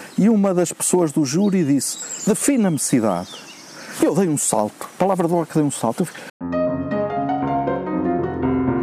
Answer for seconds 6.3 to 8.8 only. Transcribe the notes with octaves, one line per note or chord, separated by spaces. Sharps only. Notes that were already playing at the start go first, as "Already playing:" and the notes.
F2
D#5
F#1
G#3 D#5
F5
C#3
F#5
C#2
F5
F#3 C5
D#4
F2
F4
F1
F#4
C2
A#2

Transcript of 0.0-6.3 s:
E uma das pessoas do júri disse: Defina-me cidade. Eu dei um salto, palavra de honra que dei um salto.